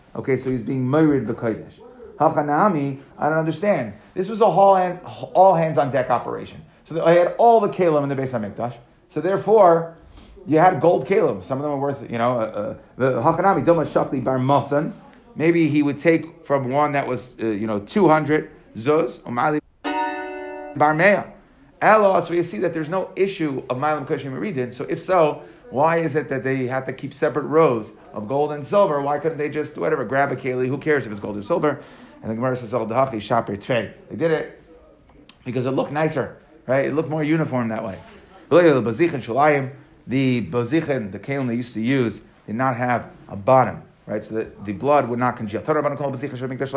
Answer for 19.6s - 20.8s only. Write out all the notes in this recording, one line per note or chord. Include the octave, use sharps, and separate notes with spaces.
D4 D#4 F#4 A#5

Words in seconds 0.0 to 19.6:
Okay, so he's being married b'kodesh. Hachanami, I don't understand. This was a all, all hands on deck operation. So I had all the kalim in the Beis Hamikdash. So therefore, you had gold kalim. Some of them are worth, you know, uh, uh, the Hachanami Dilma Shakli Bar Masan. Maybe he would take from one that was, uh, you know, 200 zuz, or Mali